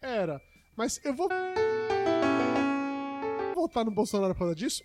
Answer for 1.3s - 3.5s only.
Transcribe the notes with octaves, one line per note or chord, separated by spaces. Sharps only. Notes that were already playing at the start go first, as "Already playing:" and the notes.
Already playing: F#4
A4
G4
E4
C#4
B3
C#4
A4
G4